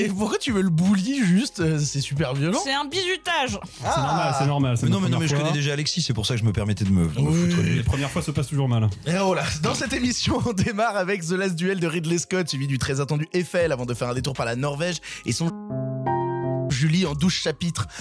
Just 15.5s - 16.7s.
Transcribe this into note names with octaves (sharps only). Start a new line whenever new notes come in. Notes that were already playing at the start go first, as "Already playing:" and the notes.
Already playing: G#3
C3
F3 G5 A#5
C3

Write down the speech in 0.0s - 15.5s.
Et pourquoi tu veux le bully juste C'est super violent? C'est un bizutage. C'est normal, c'est normal. c'est Mais non, ma mais non, mais première je connais fois. déjà Alexis, c'est pour ça que je me permettais de me, de me foutre lui. Les premières fois se passent toujours mal. Et oh là, dans cette émission, on démarre avec The Last Duel de Ridley Scott, suivi du très attendu Eiffel avant de faire un détour par la Norvège et son